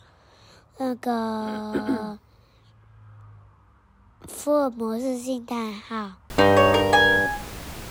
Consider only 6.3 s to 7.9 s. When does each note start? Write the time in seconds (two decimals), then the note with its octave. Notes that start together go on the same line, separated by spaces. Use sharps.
6.38 G2 D#4
6.57 C#5
6.74 A#4
6.93 G#5